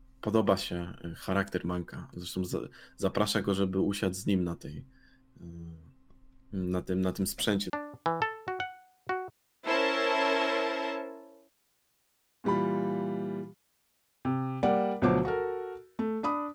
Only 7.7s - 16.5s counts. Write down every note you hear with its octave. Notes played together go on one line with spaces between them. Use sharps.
D4
E3
A4
F#4
F#5
F#4
C#4 E4 A#4 C5 A5
A#2 E3 G3 F4 B5
C3
G3 A#3 D5 F#5
D2 B2 F3 F#3 C5 D6
F#4 A4 A#4
A3
D4 B5 D#6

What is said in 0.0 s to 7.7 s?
podoba się y, charakter Manka. Zresztą zaprasza go, żeby usiadł z nim na tej y, na tym, na tym sprzęcie